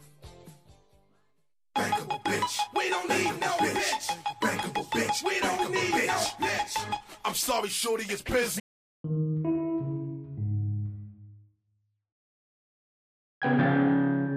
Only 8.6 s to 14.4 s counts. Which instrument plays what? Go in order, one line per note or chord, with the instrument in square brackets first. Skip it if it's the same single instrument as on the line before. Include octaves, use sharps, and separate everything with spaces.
[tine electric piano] D#3
E4
C#3
G#2
[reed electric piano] C#3 B3 G5 G#6
C#3 F3 G6 A6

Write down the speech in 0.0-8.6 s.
We don't need